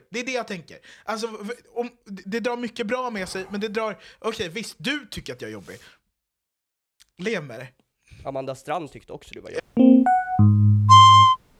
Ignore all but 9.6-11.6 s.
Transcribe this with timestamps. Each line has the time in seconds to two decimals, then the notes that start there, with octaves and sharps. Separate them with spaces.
9.77 A#3 C4
10.06 F#5
10.39 G#2
10.89 C6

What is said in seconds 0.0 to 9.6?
Det är det jag tänker. Alltså, om, det det drar mycket bra med sig, men det drar... Okej, visst, du tycker att jag är jobbig. Lev med det. Amanda Strand tyckte också du var jobbig.